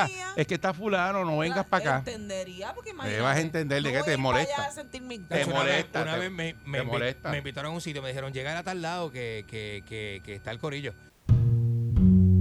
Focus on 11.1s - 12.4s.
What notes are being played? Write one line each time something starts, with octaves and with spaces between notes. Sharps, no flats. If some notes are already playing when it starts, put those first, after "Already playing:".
A#2
F#2